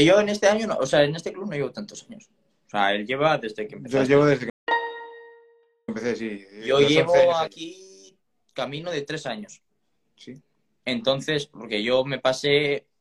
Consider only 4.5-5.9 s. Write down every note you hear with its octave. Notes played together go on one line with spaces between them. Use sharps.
A#4 A#5